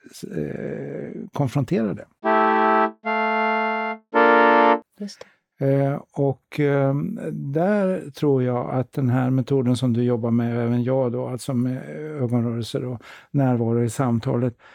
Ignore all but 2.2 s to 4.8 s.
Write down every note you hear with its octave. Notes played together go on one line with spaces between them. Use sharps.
A3 E4 G4
A3 F5
A#3 D4 F4 A4 A#4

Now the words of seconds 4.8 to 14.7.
det. Och där tror jag att den här metoden som du jobbar med, även jag då, alltså med ögonrörelser och närvaro i samtalet,